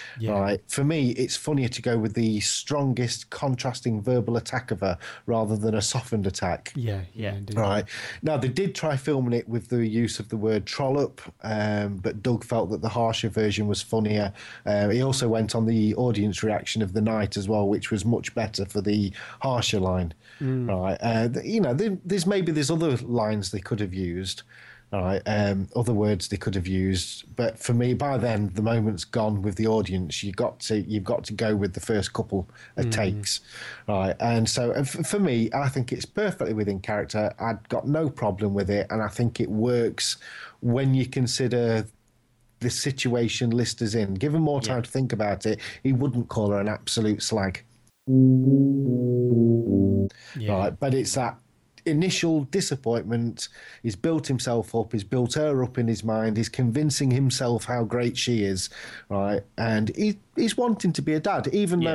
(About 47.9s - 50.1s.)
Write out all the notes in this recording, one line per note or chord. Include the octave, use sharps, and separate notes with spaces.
C3
C#3
B2
A#2
G2